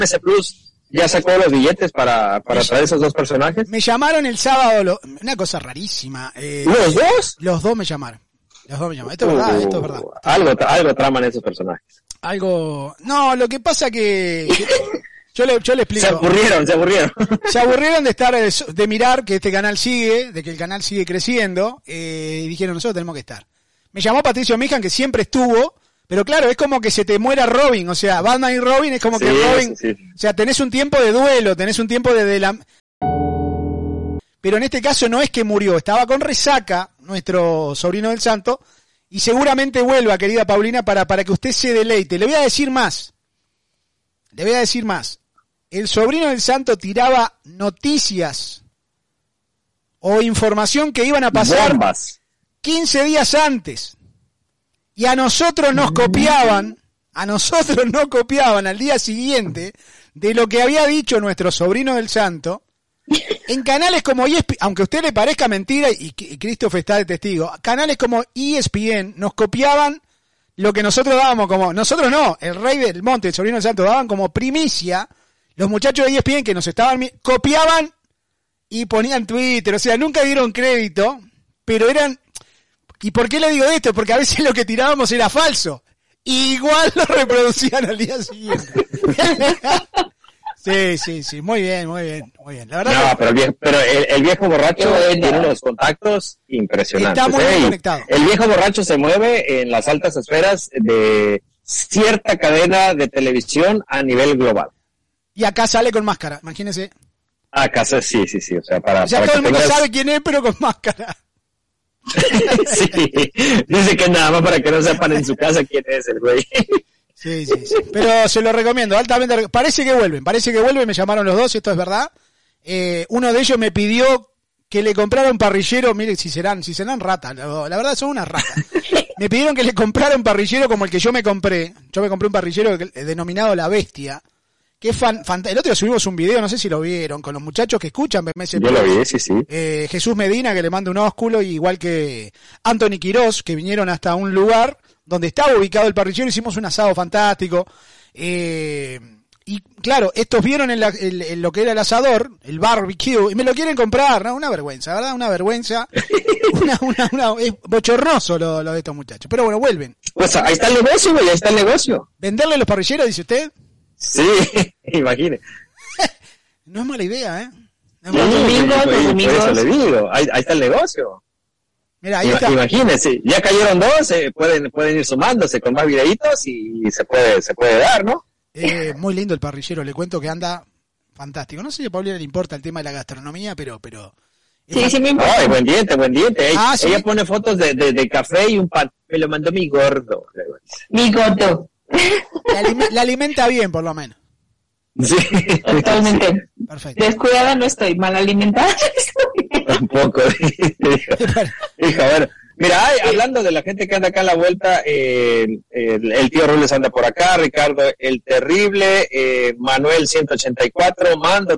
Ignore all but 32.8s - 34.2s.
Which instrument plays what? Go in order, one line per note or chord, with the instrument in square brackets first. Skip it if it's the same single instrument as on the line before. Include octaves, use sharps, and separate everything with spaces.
[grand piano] E1 E2 D3 F#5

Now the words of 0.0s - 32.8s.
MS Plus ya sacó los billetes para, para traer esos dos personajes. me llamaron el sábado, lo- una cosa rarísima. eh, ¿Los dos? Los dos me llamaron. Los dos me llamaron. Esto es verdad, esto es verdad. Uh, algo, algo traman esos personajes. Algo. No, lo que pasa que. yo, le, yo le explico. Se aburrieron, se aburrieron. se aburrieron de estar de mirar que este canal sigue, de que el canal sigue creciendo, eh, y dijeron nosotros tenemos que estar. Me llamó Patricio Mijan, que siempre estuvo, pero claro, es como que se te muera Robin, o sea, Batman y Robin es como que Robin, sí, sí. o sea, tenés un tiempo de duelo, tenés un tiempo de, de la,